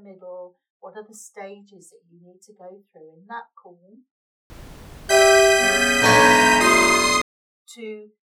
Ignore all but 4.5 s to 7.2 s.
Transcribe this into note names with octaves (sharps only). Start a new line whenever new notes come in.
G4 E5 G6 B6 D#7
C#3 G3 B3
B1 E3 G#3 D4 C#5 A#5
G3 A3 F4 C6 D#6 C7